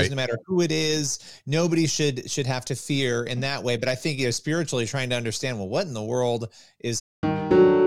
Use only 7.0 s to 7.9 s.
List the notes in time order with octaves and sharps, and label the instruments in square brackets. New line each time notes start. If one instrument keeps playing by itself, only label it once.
[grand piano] D#3 [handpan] G3
[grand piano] F#3 [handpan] D4 F#4 A4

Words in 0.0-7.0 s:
is, no matter who it is, nobody should should have to fear in that way. But I think you know, spiritually trying to understand, well, what in the world is